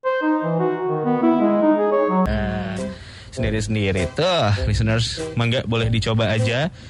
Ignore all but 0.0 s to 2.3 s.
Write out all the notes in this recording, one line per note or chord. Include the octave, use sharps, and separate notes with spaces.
C5
D#4
E3
F#4
D#3
B3
E4
G#3
D#4
G#4
C#5
F#3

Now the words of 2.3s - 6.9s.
Mm-mm. Sendiri-sendiri tuh listeners mangga boleh dicoba aja